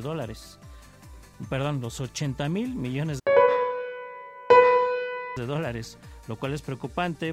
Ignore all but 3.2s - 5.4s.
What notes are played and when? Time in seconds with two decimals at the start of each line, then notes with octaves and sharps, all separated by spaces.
3.27 C#5
3.36 B4
4.50 B4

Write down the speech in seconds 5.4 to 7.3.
de dólares, lo cual es preocupante